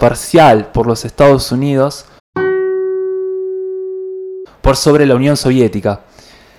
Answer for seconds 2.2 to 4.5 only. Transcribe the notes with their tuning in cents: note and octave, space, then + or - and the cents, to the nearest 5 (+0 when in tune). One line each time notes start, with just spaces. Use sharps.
F#4 +35